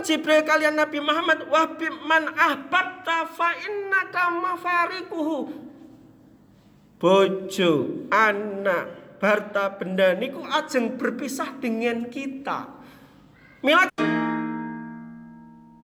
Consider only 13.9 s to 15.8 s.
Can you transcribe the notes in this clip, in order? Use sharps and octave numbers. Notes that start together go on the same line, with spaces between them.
E3 A#3 D#4 G#4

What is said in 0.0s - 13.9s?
Jibril kalian Nabi Muhammad wahbib man ahbabta fa innaka mafarikuhu. Bojo anak harta benda niku ajeng berpisah dengan kita Mila